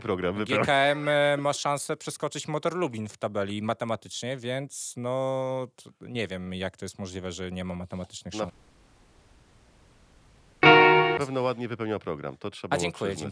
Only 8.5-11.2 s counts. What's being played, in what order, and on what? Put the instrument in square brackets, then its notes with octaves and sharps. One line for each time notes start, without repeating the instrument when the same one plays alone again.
[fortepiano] D#3 F4 [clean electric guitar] F#4 A#4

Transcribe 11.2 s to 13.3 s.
pewno ładnie wypełniał program, to trzeba A dziękuję, przyznać.